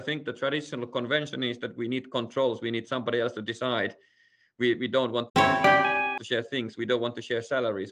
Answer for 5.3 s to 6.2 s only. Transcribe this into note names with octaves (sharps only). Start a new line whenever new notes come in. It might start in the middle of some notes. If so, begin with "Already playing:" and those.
C4 E4 C#5
G4 D5 G5
G#5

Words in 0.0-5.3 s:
think the traditional convention is that we need controls, we need somebody else to decide we, we don't want